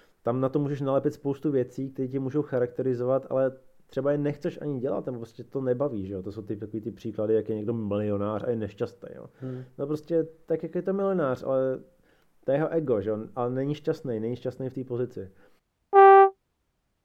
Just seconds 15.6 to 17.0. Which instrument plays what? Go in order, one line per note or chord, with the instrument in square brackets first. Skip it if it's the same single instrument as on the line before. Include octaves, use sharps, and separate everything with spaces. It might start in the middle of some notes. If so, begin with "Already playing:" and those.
[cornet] G4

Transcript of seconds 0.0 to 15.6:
Tam na to můžeš nalepit spoustu věcí, které tě můžou charakterizovat, ale třeba je nechceš ani dělat, nebo prostě to nebaví, že jo? To jsou ty takový ty příklady, jak je někdo milionář a je nešťastný, jo? Hmm. No prostě tak, jak je to milionář, ale to je jeho ego, že jo? Ale není šťastný, není šťastný v té pozici.